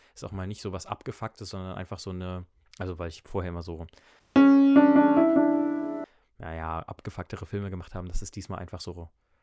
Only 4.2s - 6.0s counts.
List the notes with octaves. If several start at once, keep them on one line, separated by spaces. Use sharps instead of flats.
C#4
D4
D4
E4
D4